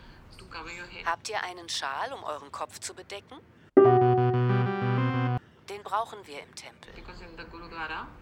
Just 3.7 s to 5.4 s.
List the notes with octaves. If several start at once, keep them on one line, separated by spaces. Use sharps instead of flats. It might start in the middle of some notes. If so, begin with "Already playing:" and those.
G4
B2 F#4
B2
B2
B2
G3
G3
B2
C4
B2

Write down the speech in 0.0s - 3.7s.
to cover your head? Habt ihr einen Schal, um euren Kopf zu bedecken?